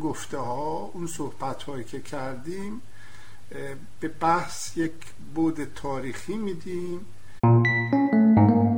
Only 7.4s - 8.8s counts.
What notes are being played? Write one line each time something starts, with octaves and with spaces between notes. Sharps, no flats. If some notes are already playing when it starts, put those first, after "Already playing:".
A#2
B6
C#4
A3
G#2
A#3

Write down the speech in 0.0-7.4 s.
گفته ها اون صحبت هایی که کردیم به بحث یک بود تاریخی میدیم.